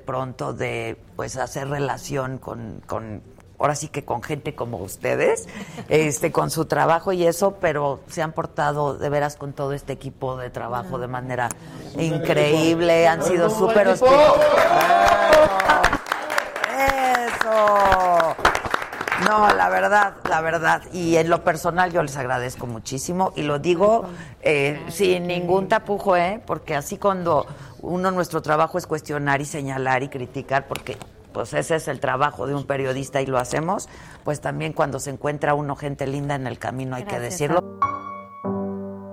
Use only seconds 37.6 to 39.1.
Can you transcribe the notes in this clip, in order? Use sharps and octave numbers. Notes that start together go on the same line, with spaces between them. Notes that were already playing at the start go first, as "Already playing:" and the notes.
Already playing: G2 G3 A#3
C#6
G2 G3 B3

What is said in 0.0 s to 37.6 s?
pronto de, pues, hacer relación con, con, ahora sí que con gente como ustedes, este, con su trabajo y eso, pero se han portado de veras con todo este equipo de trabajo de manera increíble, han sido ¡Bravo, súper! Eso. No, la verdad, la verdad. Y en lo personal yo les agradezco muchísimo y lo digo eh, sin ningún tapujo, ¿eh? Porque así cuando uno nuestro trabajo es cuestionar y señalar y criticar, porque pues ese es el trabajo de un periodista y lo hacemos, pues también cuando se encuentra uno gente linda en el camino hay que Gracias, decirlo